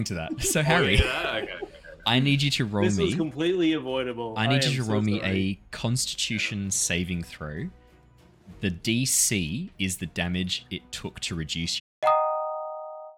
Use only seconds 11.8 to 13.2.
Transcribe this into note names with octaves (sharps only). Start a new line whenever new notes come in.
D#5 F#5 G5 A#5 D#6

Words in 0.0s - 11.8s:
to that. So Harry, Oh, yeah, okay, okay. I need you to roll me this was completely avoidable. I need am you to so roll me sorry. a Constitution saving throw. The DC is the damage it took to reduce